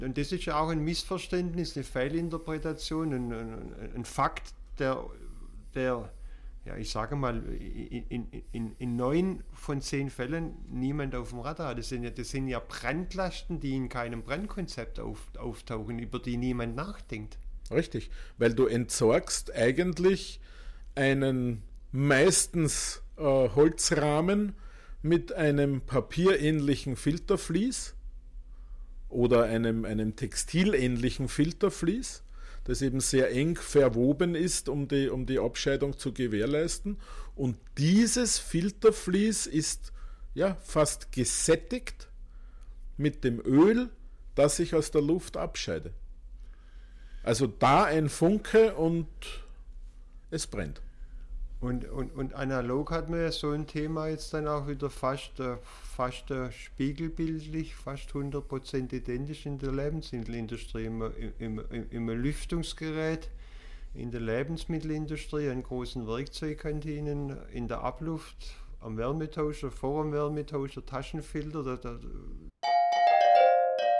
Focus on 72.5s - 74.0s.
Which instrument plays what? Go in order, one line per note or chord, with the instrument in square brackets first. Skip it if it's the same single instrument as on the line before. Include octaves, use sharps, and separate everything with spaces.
[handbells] F5 G#5
F5 G#5
D#5 G5
D5 F5
C5 D#5
D5 F5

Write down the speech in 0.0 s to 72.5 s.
Und das ist ja auch ein Missverständnis, eine Fehlinterpretation, ein, ein, ein Fakt, der, der, ja, ich sage mal, in, in, in neun von zehn Fällen niemand auf dem Radar hat. Das sind ja, das sind ja Brandlasten, die in keinem Brandkonzept auf, auftauchen, über die niemand nachdenkt. Richtig, weil du entsorgst eigentlich einen meistens äh, Holzrahmen mit einem papierähnlichen Filtervlies oder einem, einem textilähnlichen Filtervlies, das eben sehr eng verwoben ist, um die, um die Abscheidung zu gewährleisten. Und dieses Filtervlies ist ja fast gesättigt mit dem Öl, das ich aus der Luft abscheide. Also da ein Funke und es brennt. Und, und, und analog hat man ja so ein Thema jetzt dann auch wieder fast, äh, fast äh, spiegelbildlich, fast 100% identisch in der Lebensmittelindustrie. Im, im, im, Im Lüftungsgerät, in der Lebensmittelindustrie, an großen Werkzeugkantinen, in der Abluft, am Wärmetauscher, vor dem Wärmetauscher, Taschenfilter, da, da,